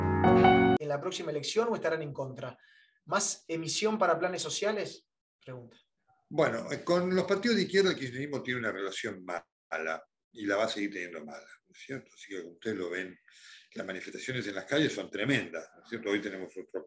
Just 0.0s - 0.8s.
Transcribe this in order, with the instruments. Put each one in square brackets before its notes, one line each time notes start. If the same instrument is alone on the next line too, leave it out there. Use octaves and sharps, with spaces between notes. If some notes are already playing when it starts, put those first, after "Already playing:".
Already playing: [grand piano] F#2 D#3 G#3
A#2 F#3 A#3 C#4 F#5
F#5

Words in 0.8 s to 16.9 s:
en la próxima elección o estarán en contra? ¿Más emisión para planes sociales? Pregunta. Bueno, con los partidos de izquierda el kirchnerismo tiene una relación mala y la va a seguir teniendo mala, ¿no es cierto? Así que como ustedes lo ven, las manifestaciones en las calles son tremendas, ¿no es cierto? Hoy tenemos otro